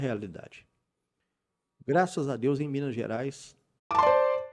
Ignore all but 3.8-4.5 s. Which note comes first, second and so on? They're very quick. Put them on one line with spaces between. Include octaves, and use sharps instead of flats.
D6 A5 C6 D5 C5